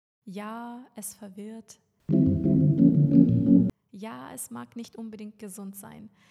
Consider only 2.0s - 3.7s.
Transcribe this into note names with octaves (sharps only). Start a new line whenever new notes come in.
D#3 G3 C4 E4
F#2
D#3 G3 C4 E4
D3
F3 A#3 C#4
D3
F3 A#3 C#4
A#2
F#3 A#3 C#4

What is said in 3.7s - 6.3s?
ja, es mag nicht unbedingt gesund sein,